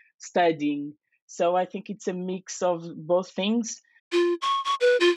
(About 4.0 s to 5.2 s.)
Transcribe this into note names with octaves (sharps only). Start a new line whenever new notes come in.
F4
C#6
C#6
B4
F4